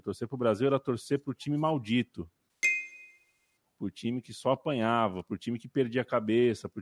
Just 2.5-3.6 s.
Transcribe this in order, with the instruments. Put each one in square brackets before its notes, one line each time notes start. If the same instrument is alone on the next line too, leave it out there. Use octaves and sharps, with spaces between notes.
[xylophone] C7 D#7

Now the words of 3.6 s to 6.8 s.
para o time que só apanhava, para o time que perdia a cabeça, para o